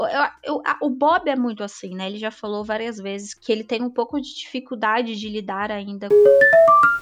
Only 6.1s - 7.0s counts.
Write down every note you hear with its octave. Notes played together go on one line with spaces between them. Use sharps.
G#4
C#5
A6
E5
D6
F6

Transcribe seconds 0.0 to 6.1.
Eu, eu, o Bob é muito assim, né? Ele já falou várias vezes que ele tem um pouco de dificuldade de lidar ainda